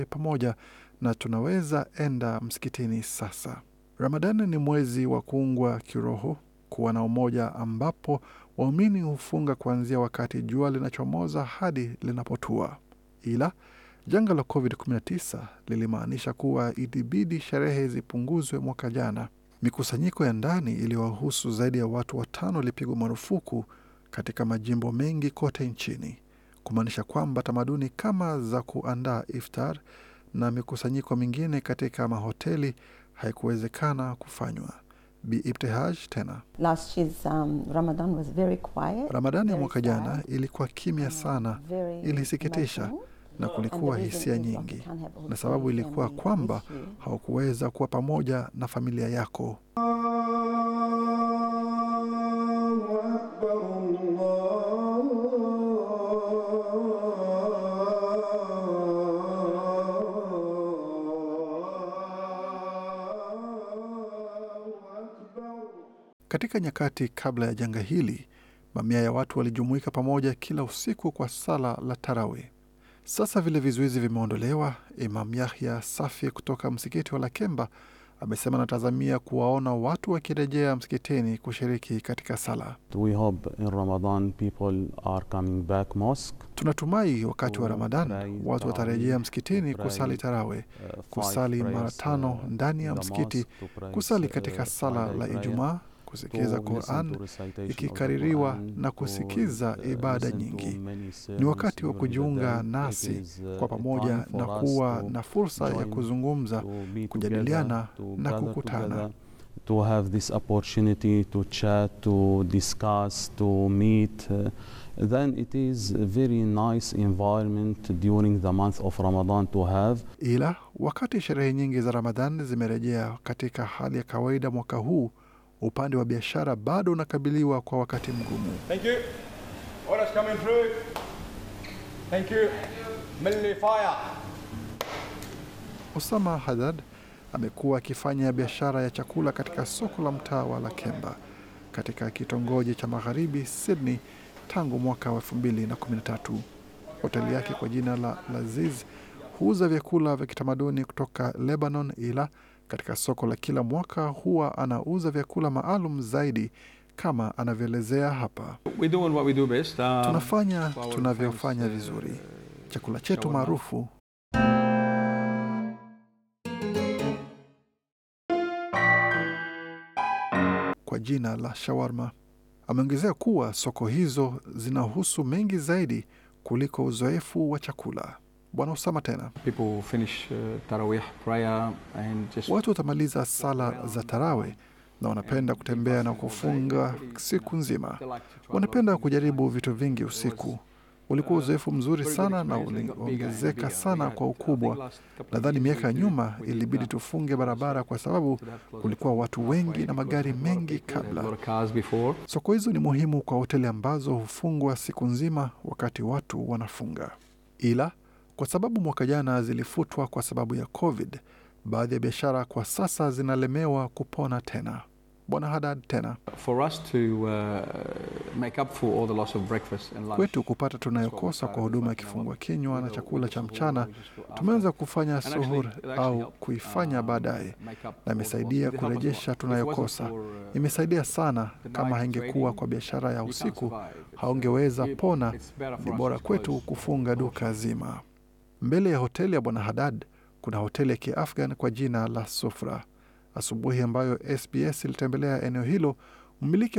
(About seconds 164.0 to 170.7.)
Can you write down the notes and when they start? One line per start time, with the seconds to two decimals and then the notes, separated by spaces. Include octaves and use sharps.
164.34 B2 G3 A3 A#3 C4 E4
166.45 A#3
166.62 G#3
166.74 G#3 C4 G#4 C#5
166.98 D2 C#3 A3 D#5
168.30 F4
168.73 A#1 D5 G5 C#6 A#6 B6
169.11 E3 G6
169.97 G5 G#5 B5
170.32 F#1 F#2 A#6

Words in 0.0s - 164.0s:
pamoja na tunaweza enda msikitini. Sasa Ramadani ni mwezi wa kuungwa kiroho, kuwa na umoja, ambapo waumini hufunga kuanzia wakati jua linachomoza hadi linapotua. Ila janga la COVID-19 lilimaanisha kuwa ilibidi sherehe zipunguzwe mwaka jana. Mikusanyiko ya ndani iliyowahusu zaidi ya watu watano ilipigwa marufuku katika majimbo mengi kote nchini, kumaanisha kwamba tamaduni kama za kuandaa iftar na mikusanyiko mingine katika mahoteli haikuwezekana kufanywa. Bi Ibtihaj tena. Last year's um, Ramadan was very quiet. Ramadani ya mwaka jana ilikuwa kimya sana, ilisikitisha na kulikuwa hisia nyingi, na sababu ilikuwa kwamba haukuweza kuwa pamoja na familia yako. Katika nyakati kabla ya janga hili, mamia ya watu walijumuika pamoja kila usiku kwa sala la tarawe. Sasa vile vizuizi vimeondolewa. Imam Yahya Safi kutoka msikiti wa Lakemba amesema anatazamia kuwaona watu wakirejea msikitini kushiriki katika sala. We hope in Ramadan people are coming back mosque. Tunatumai wakati wa Ramadan watu watarejea msikitini kusali tarawe, uh, kusali mara tano uh, ndani ya msikiti, kusali uh, katika sala la Ijumaa, kusikiza Quran ikikaririwa na kusikiza uh, ibada nyingi. Ni wakati wa kujiunga nasi It is, uh, kwa pamoja na kuwa na fursa ya kuzungumza, kujadiliana na kukutana. to have this opportunity to chat, to discuss, to meet. uh, then it is a very nice environment during the month of Ramadan to have. Ila wakati sherehe nyingi za Ramadhan zimerejea katika hali ya kawaida mwaka huu, upande wa biashara bado unakabiliwa kwa wakati mgumu. Thank you. Orders coming through. Thank you. Milli fire. Osama Haddad amekuwa akifanya biashara ya chakula katika soko la mtaa wa Lakemba katika kitongoji cha magharibi Sydney tangu mwaka wa 2013. Hoteli yake kwa jina la Laziz huuza vyakula vya kitamaduni kutoka Lebanon, ila katika soko la kila mwaka huwa anauza vyakula maalum zaidi kama anavyoelezea hapa. We're doing what we do best. Um, Tunafanya tunavyofanya uh, vizuri, chakula chetu maarufu